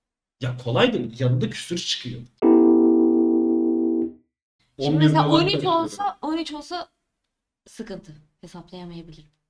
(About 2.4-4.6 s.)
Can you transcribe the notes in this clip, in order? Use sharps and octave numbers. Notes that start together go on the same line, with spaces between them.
B3 C#4 D#4 E4 G4 A4